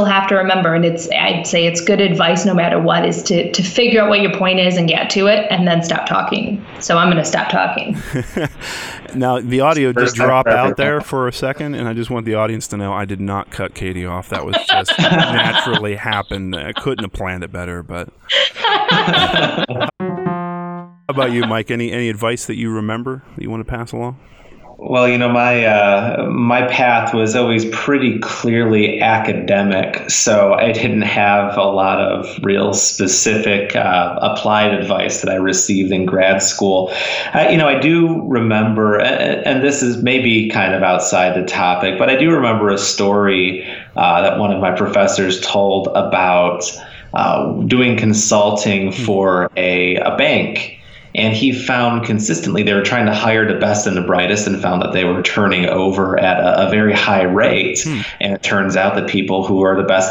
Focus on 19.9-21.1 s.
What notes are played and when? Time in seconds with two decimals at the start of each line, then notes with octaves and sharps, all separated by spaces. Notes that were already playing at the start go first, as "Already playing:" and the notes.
20.00 F#3
20.08 F3
20.17 F#4
20.26 F3